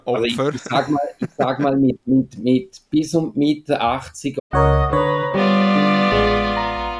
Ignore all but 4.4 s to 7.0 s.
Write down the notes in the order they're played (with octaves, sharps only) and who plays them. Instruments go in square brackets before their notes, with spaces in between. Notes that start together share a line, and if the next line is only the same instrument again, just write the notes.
[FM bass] C#2 [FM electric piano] A#4 C#5 F#5 [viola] D#5
[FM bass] D3 [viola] B4 A#5 [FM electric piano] C#5
[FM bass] G3 [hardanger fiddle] B3 F4 [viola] D5
[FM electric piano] D3
[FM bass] A1 [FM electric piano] G#3
[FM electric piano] A#5